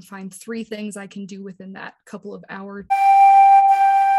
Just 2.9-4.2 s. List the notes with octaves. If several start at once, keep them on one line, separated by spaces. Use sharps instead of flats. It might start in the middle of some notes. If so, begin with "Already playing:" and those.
Already playing: G5
G5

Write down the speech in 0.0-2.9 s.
find three things I can do within that couple of hour